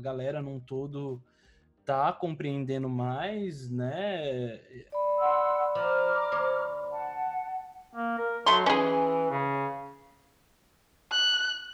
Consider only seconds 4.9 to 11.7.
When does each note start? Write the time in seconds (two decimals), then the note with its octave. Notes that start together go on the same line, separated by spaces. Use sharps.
4.92 D5 B5
5.19 F#5 C6 E6
5.75 F3 A#5 D6 F6
6.32 D2 C5 C#5
6.91 F#5 A5
7.94 A#3
8.18 A#4
8.46 F#3 A3 C6
8.66 E3 C#4 G#4
9.30 C#3
11.12 F#6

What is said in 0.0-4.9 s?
galera num todo tá compreendendo mais, né?